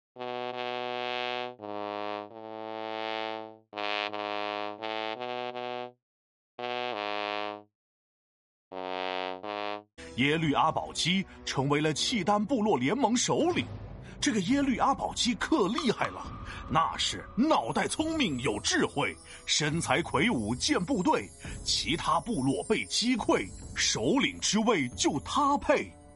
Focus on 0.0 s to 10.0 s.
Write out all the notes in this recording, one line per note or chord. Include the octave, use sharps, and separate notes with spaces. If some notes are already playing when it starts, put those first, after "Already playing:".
B2
B2
G#2
A2
G#2
G#2
A2
B2
B2
B2
G#2
F#2
G#2